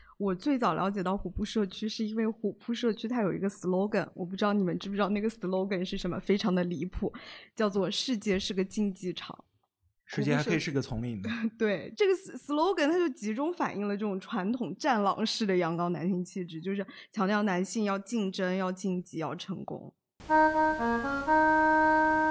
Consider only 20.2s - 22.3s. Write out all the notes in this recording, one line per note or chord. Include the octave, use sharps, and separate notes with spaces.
D#4
D#4
A#3
C#4
D#4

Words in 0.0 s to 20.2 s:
我最早了解到虎扑社区，是因为虎扑社区它有一个 slogan，我不知道你们知不知道那个 slogan 是什么，非常的离谱，叫做“世界是个竞技场”。世界还可以是个丛林的。对这个 slogan，它就集中反映了这种传统战狼式的阳刚男性气质，就是强调男性要竞争、要晋级、要成功。